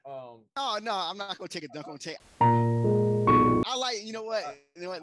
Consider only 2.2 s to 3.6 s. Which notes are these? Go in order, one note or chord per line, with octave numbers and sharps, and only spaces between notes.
A#2 A#5
G#3
B1 C#6